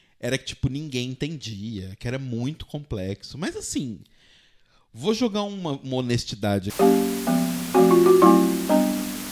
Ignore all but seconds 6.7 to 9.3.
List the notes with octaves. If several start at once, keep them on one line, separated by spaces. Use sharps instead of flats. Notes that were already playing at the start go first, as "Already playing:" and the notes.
F#3 A#3 C#4 G4
F3 G#3 B3
F3 A3 C4 F#4
F4
F#4
F#3 A3 C4 E4
G3 B3 D4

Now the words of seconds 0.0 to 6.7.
era que tipo ninguém entendia, que era muito complexo. Mas assim, vou jogar uma, uma honestidade